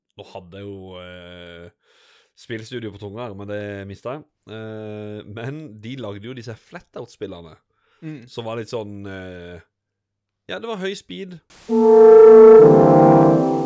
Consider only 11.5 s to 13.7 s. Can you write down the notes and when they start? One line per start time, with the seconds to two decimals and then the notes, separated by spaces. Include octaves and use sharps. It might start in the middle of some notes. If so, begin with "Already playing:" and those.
11.71 A#3 A4
12.60 D3 E3 G3 A#3 C4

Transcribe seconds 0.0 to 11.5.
Nå hadde jeg jo uh, spillstudio på tunga her, men det mista jeg. Uh, men de lagde jo disse flatout-spillene, Mm. som var litt sånn eh, ja, det var høy speed.